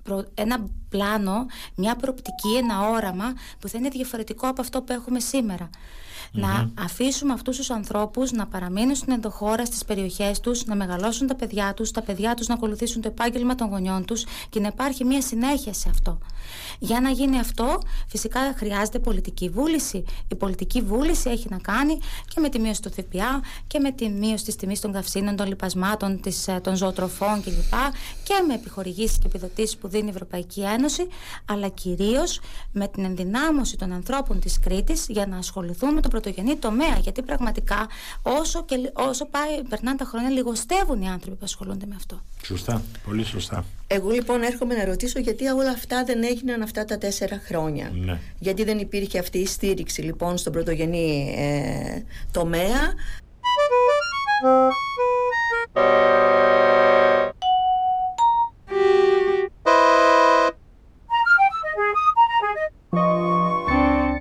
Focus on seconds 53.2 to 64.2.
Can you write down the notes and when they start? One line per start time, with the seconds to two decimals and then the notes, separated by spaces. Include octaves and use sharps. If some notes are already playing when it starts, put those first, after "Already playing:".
53.44 B5
53.58 D5
53.71 B4
53.88 D5
54.01 F6
54.12 C#6
54.27 G#5
54.43 C4
54.70 C#6
54.98 B4
55.31 A#5
55.52 A#4
55.76 B2 G3 C5 C#5 D#5
57.42 F#5
58.18 A#5
58.71 F#4 G4
59.66 E4 B4 C5 D#5
61.09 A#5
61.25 F6
61.38 G5
61.50 E6
61.63 D#5
61.76 G#4
61.93 D#6
62.15 A#5
62.27 A#5
62.41 G#4
62.55 D#5
62.93 G2 F3 F4 D#5 C#6
63.67 C#2 C4 D4 A6 C#7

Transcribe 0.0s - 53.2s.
ένα πλάνο, μια προοπτική, ένα όραμα που θα είναι διαφορετικό από αυτό που έχουμε Να αφήσουμε αυτούς τους ανθρώπους να παραμείνουν στην ενδοχώρα στις περιοχές τους, να μεγαλώσουν τα παιδιά τους, τα παιδιά τους να ακολουθήσουν το επάγγελμα των γονιών τους και να υπάρχει μια συνέχεια σε αυτό. Για να γίνει αυτό, φυσικά χρειάζεται πολιτική βούληση. Η πολιτική βούληση έχει να κάνει και με τη μείωση του ΦΠΑ και με τη μείωση της τιμής των καυσίνων, των λιπασμάτων, της, ε, των ζωοτροφών κλπ. Και με επιχορηγήσεις και επιδοτήσεις που δίνει η Ευρωπαϊκή Ένωση, αλλά κυρίως με την ενδυνάμωση των ανθρώπων της Κρήτης για να ασχοληθούν με το πρωτογενή τομέα. Γιατί πραγματικά όσο, και, όσο πάει, περνάνε τα χρόνια, λιγοστεύουν οι άνθρωποι που ασχολούνται με αυτό. Σωστά, πολύ σωστά. Εγώ λοιπόν έρχομαι να ρωτήσω γιατί όλα αυτά δεν έγιναν αυτά τα τέσσερα χρόνια. Ναι. Γιατί δεν υπήρχε αυτή η στήριξη λοιπόν στον πρωτογενή ε, τομέα.